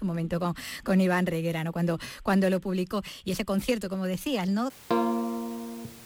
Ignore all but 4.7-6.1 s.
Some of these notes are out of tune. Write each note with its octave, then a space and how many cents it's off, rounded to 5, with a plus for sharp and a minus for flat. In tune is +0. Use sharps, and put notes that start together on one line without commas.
A#3 -5 F4 -30 C5 +35